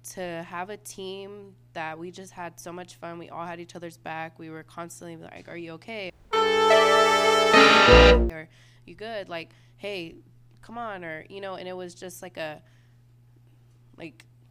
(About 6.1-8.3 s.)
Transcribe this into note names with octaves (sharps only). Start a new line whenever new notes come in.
G2 G#4 A4
D5 E5
G3 A3 C#4 D#5
A#1 A#2 B4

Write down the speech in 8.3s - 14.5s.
Or you good? Like hey come on or you know and it was just like a like